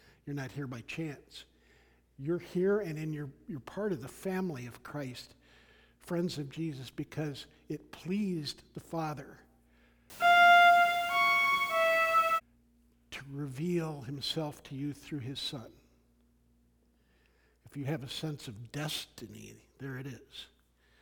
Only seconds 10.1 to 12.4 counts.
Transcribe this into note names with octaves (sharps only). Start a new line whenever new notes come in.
F5
C#6
E5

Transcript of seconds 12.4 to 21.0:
to reveal himself to you through his Son. If you have a sense of destiny, there it is.